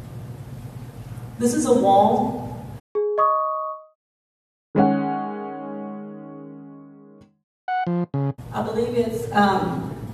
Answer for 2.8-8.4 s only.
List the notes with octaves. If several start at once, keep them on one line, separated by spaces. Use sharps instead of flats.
G#4
D#5 C#6 D#6
D#3 G#3 C#4 F#5
F#5
F3
C#3